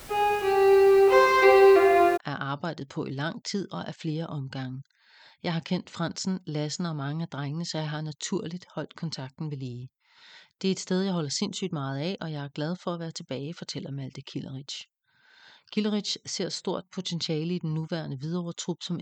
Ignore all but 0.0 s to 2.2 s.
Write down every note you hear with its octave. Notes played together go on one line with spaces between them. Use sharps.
G#4
G4
C5
G4
F4